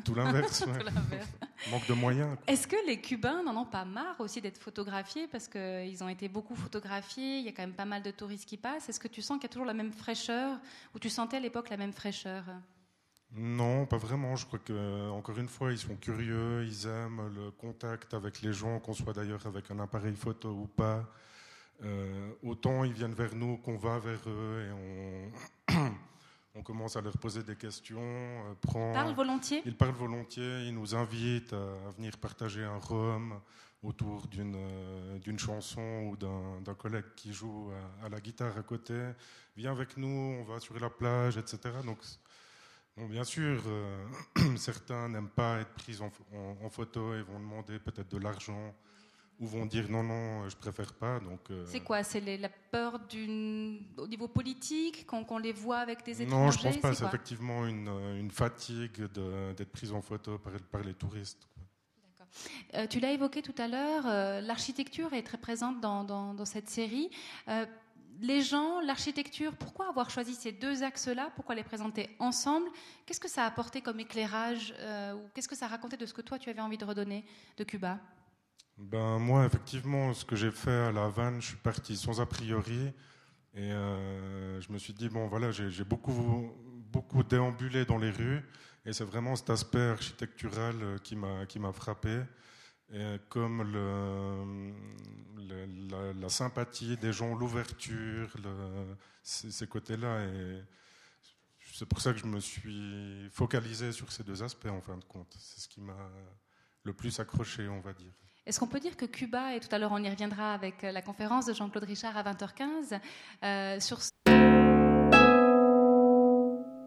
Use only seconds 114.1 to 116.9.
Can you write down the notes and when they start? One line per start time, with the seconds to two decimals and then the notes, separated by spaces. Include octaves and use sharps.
114.26 D2 C4
115.12 B3 E5 G#5 D#6